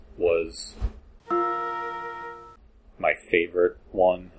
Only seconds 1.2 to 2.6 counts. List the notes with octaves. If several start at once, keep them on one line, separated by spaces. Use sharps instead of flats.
F4 A#4 E6